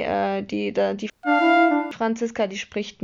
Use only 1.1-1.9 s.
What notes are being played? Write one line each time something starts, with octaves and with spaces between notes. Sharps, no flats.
D4 F5
E4
E4
D4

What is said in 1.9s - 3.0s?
Franziska, die spricht